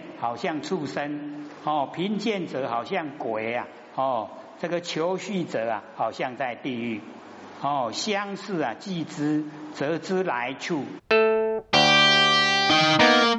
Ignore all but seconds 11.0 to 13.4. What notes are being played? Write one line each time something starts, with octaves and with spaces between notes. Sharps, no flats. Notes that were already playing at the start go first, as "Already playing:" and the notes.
A3 A4
D2 G4
D#4 G5
A#3 B3 D#4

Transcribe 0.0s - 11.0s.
好像畜生。哦，贫贱者好像鬼啊。哦。这个求续者啊，好像在地狱哦。相似啊，既知则知来处